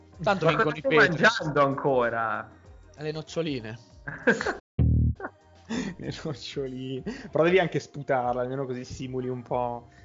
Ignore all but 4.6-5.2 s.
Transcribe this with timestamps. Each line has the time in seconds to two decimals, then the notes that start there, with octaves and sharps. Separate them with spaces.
4.79 D#1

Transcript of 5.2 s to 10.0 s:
le noccioli. Però devi anche sputarla, almeno così simuli un po'